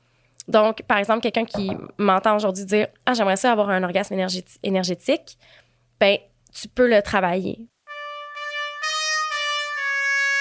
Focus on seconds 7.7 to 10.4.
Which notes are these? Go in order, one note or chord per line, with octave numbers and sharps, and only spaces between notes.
D5
D5
D#5
D5
C#5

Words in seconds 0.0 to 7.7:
Donc, par exemple, quelqu'un qui m'entend aujourd'hui dire Ah, j'aimerais ça avoir un orgasme énergéti- énergétique, ben, tu peux le travailler.